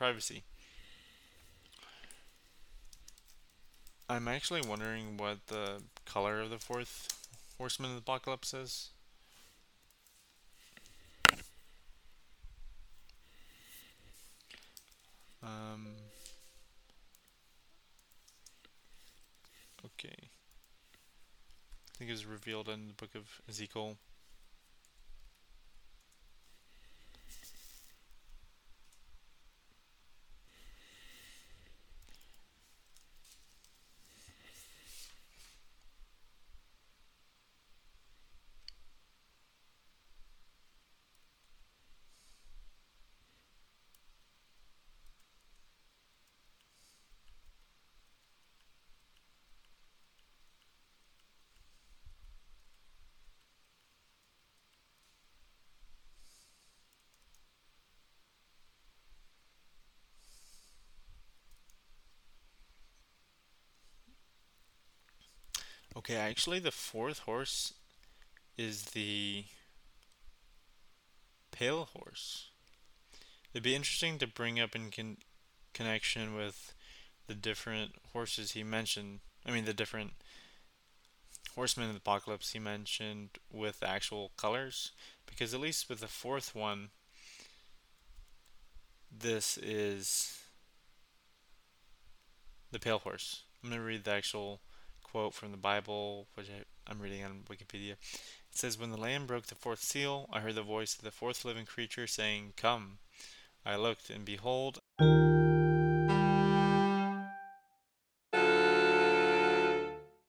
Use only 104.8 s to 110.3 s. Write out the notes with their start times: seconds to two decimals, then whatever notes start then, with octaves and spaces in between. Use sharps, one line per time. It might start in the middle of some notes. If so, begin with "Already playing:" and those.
104.99 D2 D#3 F4 G4 A#4 G5
106.09 G3
108.34 D2 F#3 F4 A4